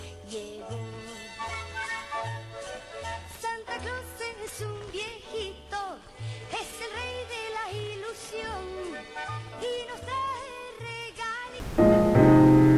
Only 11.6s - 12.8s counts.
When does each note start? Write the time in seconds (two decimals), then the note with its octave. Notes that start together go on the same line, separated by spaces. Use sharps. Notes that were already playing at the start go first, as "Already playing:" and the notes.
11.78 A#2 F3 G#3 D#5
12.15 C3 F3 G#3 D#4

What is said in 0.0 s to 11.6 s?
llegó. Santa Claus es un viejito, es el rey de la ilusión y nos trae